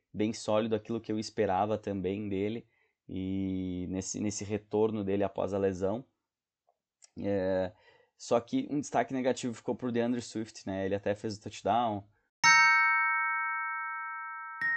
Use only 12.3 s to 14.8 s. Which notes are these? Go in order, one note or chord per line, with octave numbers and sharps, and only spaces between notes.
A#5 E6 G6 A#6 C#7
A#6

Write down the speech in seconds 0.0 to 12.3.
bem sólido, aquilo que eu esperava também dele, e nesse, nesse retorno dele após a lesão. É, só que um destaque negativo ficou por DeAndre Swift, né? Ele até fez o touchdown